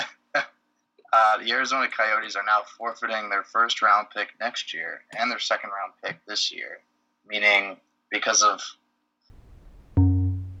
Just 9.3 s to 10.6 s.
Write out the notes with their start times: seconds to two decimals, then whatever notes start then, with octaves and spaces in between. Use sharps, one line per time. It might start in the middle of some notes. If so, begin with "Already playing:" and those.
9.97 F#2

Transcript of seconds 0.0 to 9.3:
uh, the Arizona Coyotes are now forfeiting their first round pick next year and their second round pick this year, meaning because of